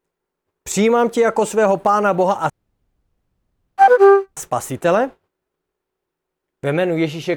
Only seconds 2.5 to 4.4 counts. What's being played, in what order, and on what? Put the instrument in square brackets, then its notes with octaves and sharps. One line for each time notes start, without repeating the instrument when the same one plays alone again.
[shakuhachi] G5
B4
G4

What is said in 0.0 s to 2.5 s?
Přijímám tě jako svého Pána Boha a